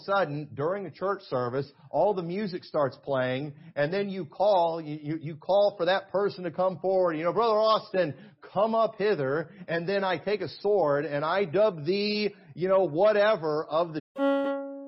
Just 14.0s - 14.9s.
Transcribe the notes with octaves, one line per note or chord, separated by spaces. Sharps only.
C#4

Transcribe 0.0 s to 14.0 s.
sudden during a church service, all the music starts playing, and then you call, you, you, call for that person to come forward, you know, Brother Austin, come up hither, and then I take a sword and I dub thee, you know, whatever of the